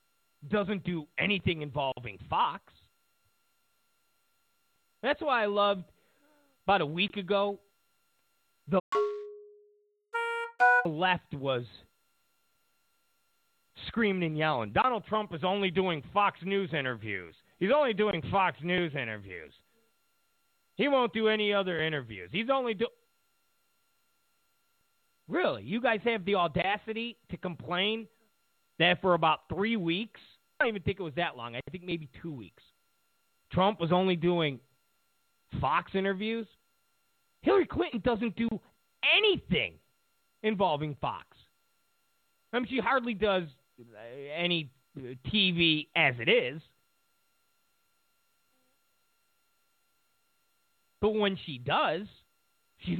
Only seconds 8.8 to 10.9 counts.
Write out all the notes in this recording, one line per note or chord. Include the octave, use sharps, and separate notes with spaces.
G#4 C#6
A#4
B4 F#5